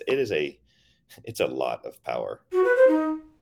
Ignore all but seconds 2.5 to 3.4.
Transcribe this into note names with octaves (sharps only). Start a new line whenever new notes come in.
F#4
B4
C5
D#4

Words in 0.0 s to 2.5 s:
it is a it's a lot of power